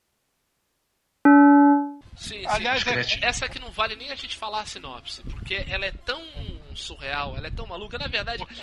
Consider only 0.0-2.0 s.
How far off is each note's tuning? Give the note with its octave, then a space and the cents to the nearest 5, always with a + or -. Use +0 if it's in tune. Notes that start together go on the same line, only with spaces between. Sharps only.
D4 -45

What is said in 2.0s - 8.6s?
Sim, sim. Aliás, é- Discrete. Essa aqui não vale nem a gente falar a sinopse, porque ela é tão surreal, ela é tão maluca. Na verdade,